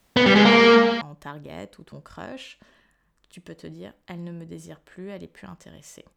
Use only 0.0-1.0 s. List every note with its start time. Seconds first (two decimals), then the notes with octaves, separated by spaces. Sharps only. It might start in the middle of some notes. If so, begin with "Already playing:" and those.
0.17 B3
0.26 G3
0.36 G#3
0.45 A#3